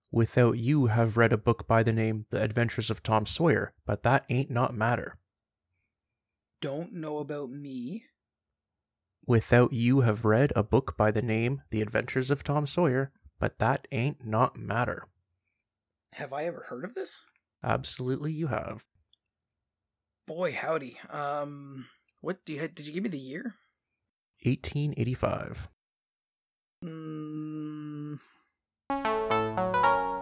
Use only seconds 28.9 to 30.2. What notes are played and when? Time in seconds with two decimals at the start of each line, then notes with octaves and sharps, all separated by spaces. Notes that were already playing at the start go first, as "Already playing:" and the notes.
Already playing: C#4
29.05 A3
29.30 A2 A4
29.57 F#3
29.74 B4
29.83 C#4 A#4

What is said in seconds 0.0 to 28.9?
Without you have read a book by the name The Adventures of Tom Sawyer, but that ain't not matter. don't know about me. Without you have read a book by the name The Adventures of Tom Sawyer, but that ain't not matter. Have I ever heard of this? Absolutely, you have. Boy, howdy. Um, what do you did you give me the year? 1885. Mm,